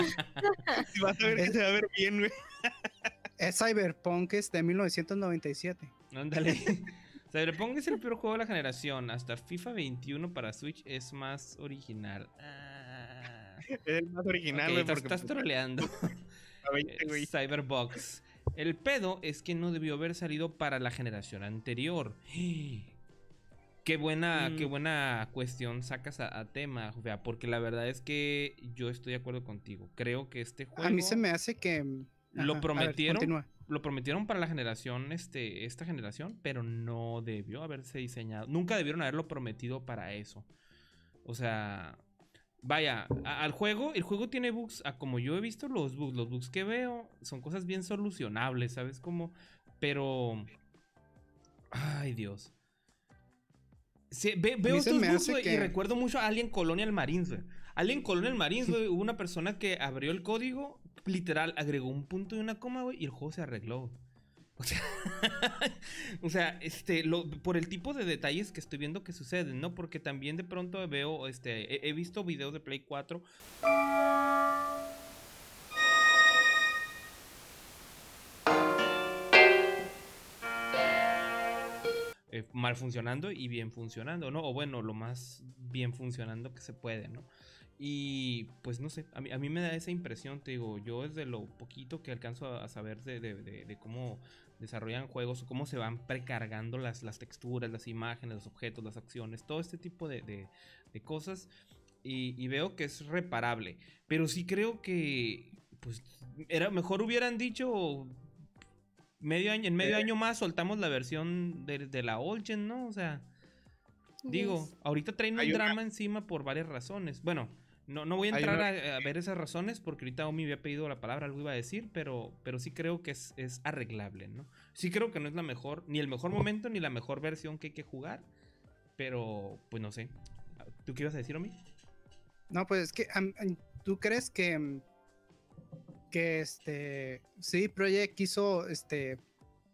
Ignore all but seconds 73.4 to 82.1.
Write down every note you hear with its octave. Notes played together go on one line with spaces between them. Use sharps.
C#4 E5 D6 D7
D5
D#6 A#6
D#3 F#3 F4
A#4 D5 A5
F#4 G4 C5 C#5 D#5
A#2 A#3
C5 E5 F5
A#4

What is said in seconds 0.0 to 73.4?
y vas a ver que se va a ver bien, güey. Es Cyberpunk, es de 1997. Ándale. Cyberpunk es el peor juego de la generación. Hasta FIFA 21 para Switch es más original. Ah. Es el más original, güey, estás, porque estás troleando. 20, güey. Eh, Cyberbox. El pedo es que no debió haber salido para la generación anterior. Qué buena, Mm. qué buena cuestión sacas a, a tema, Jovea, porque la verdad es que yo estoy de acuerdo contigo. Creo que este juego A mí se me hace que. Lo Ajá, prometieron. lo prometieron para la generación, este, esta generación, pero no debió haberse diseñado. Nunca debieron haberlo prometido para eso. O sea, vaya, a- al juego, el juego tiene bugs, a como yo he visto los bugs, los bugs que veo son cosas bien solucionables, ¿sabes cómo? Pero, ay Dios. Sí, ve- veo estos güey, y recuerdo mucho a Alien Colonial Marines, güey. Alien Colonial Marines, güey, hubo una persona que abrió el código, literal, agregó un punto y una coma, güey, y el juego se arregló. O sea, o sea, este, lo- por el tipo de detalles que estoy viendo que suceden, ¿no? Porque también de pronto veo, este, he, he visto videos de Play 4